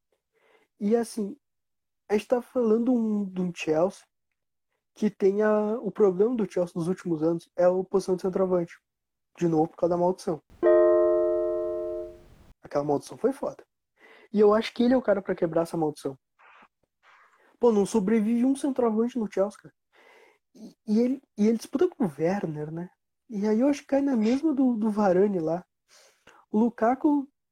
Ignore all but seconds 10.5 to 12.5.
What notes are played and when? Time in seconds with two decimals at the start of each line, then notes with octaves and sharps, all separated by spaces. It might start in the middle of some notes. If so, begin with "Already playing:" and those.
10.63 F4 A4 D#5